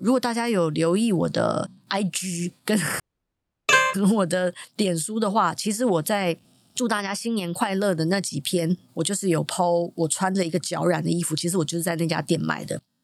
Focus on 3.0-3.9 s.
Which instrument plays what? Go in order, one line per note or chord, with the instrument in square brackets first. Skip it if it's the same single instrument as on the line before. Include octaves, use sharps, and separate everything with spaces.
[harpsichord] C5 D5 [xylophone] G6 G#6 E7